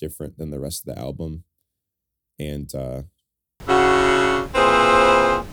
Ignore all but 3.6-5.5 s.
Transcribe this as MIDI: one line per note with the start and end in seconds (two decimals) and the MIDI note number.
3.68 4.40 49
3.68 4.40 62
3.68 4.40 64
3.68 4.40 66
4.55 5.36 46
4.55 5.36 60
4.55 5.36 64
4.55 5.36 68
4.55 5.36 71
4.55 5.36 72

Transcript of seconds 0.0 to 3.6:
different than the rest of the album and uh